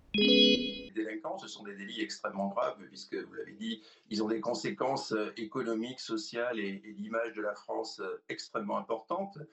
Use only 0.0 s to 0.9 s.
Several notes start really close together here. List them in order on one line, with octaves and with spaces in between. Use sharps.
G#3 G#4 B3 C#4 B4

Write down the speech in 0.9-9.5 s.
délinquants, ce sont des délits extrêmement graves, puisque, vous l'avez dit, ils ont des conséquences euh, économiques, sociales et, d'image de la France euh, extrêmement importantes,